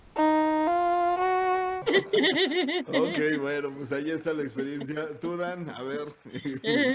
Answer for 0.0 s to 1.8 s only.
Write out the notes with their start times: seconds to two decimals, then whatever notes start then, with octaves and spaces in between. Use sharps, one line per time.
0.16 D#4
0.67 F4
1.18 F#4